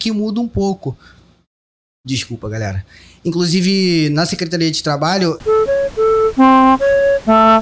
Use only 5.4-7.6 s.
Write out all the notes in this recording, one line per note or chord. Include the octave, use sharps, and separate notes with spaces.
A4
C#5
A4
C4
C#5
A3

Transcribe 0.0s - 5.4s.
que muda um pouco. Desculpa, galera. Inclusive, na Secretaria de Trabalho,